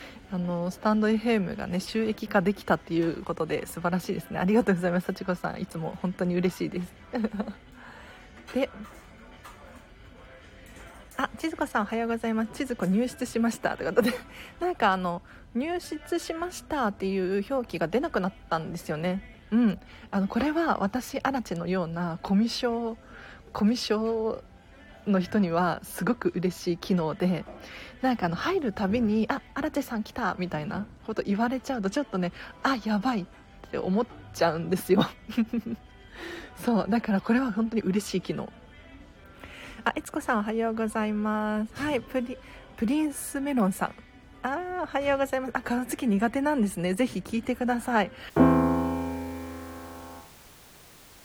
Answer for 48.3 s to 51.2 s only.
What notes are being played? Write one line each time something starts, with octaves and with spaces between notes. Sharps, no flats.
E2 C4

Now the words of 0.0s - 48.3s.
あのスタンド FM がね収益化できたっていうことで素晴らしいですねありがとうございます幸子さんいつも本当に嬉しいです であ、千鶴子さんおはようございます。千鶴子入室しましたということで、なんかあの、入室しましたっていう表記が出なくなったんですよね。うん。あの、これは私、アラチのようなコミュ障、コミュ障の人にはすごく嬉しい機能でなんかあの入るたびに「あ荒地さん来た」みたいなこと言われちゃうとちょっとねあやばいって思っちゃうんですよ。そうだからこれは本当に嬉しい機能。あ悦子さんおはようございます。はいプリプリンスメロンさん。ああおはようございます。あ、片付け苦手なんですね。ぜひ聞いてください。